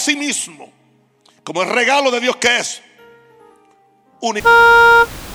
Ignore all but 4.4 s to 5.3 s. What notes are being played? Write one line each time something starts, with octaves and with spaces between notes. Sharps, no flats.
A#4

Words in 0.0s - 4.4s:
sí mismo como el regalo de Dios que es una